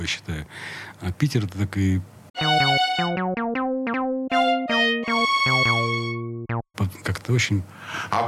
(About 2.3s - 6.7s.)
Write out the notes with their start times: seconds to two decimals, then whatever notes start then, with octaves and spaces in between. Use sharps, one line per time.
2.41 D#3 F#5
2.60 C#3
2.99 F3
3.17 F#3
3.37 A#3
3.55 C4
3.87 A#3
3.94 C4
4.32 C4 F5
4.69 A#3 D#5
5.07 A#3 C#6
5.46 C3
5.65 A#2
6.49 A#2